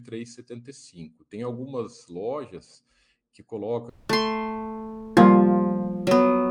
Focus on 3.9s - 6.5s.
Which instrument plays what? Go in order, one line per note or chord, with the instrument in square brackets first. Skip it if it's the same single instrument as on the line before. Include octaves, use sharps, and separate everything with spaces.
[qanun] A3 C6
[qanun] F3 [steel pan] G3 A#3 F4
[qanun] F#3 B3